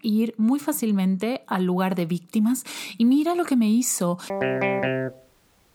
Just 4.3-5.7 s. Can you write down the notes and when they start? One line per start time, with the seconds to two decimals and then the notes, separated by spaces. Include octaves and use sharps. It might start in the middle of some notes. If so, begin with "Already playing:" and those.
Already playing: G3
4.41 C3
4.61 G3
4.83 C3